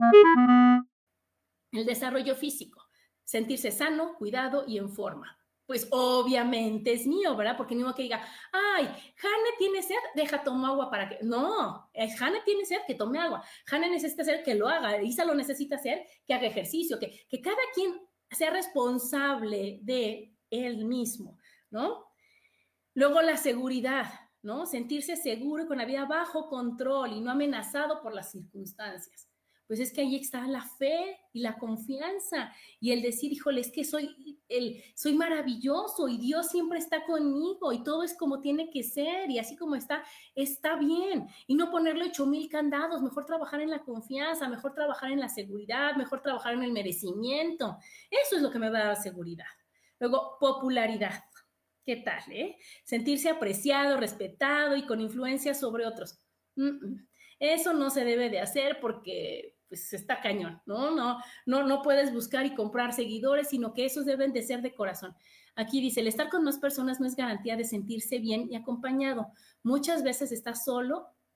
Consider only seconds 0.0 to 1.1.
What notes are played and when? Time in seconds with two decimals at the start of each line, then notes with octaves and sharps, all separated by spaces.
0.01 A#3
0.13 G#4
0.24 E4
0.36 B3
0.47 B3